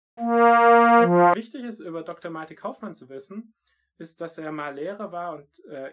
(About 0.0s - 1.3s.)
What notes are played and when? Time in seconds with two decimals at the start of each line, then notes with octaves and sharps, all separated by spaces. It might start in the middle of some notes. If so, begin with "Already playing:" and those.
0.20 A#3
0.99 F3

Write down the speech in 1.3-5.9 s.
wichtig ist, über Dr. Malte Kaufmann zu wissen, ist, dass er mal Lehrer war und äh,